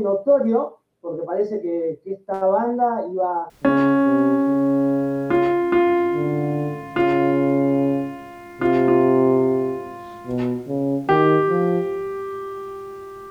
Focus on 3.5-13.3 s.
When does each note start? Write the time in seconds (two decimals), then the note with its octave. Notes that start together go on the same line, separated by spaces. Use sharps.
3.64 C#3 C#4
4.06 C3
4.48 C#3
5.30 F4
5.72 F4
6.13 D3
6.95 C#3 F4
8.61 C3 F4
8.88 F4
10.27 B2
10.68 C#3
11.09 D#3 G4
11.50 F3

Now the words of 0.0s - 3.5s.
notorio porque parece que, esta banda